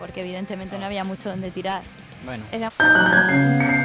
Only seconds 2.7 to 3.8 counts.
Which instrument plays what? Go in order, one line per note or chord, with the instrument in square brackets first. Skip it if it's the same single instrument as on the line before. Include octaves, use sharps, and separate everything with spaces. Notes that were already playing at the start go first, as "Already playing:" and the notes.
[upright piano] D#4 G6
F#3 F#6
G6
F#3 G#6
C#3 C7
B3
C#3 C#7
C7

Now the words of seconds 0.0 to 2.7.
porque evidentemente no había mucho donde tirar. Bueno, Era